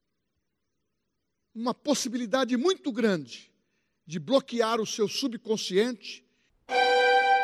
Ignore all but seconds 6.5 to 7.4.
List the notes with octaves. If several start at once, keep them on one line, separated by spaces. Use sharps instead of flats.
B4 G5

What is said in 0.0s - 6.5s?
uma possibilidade muito grande de bloquear o seu subconsciente,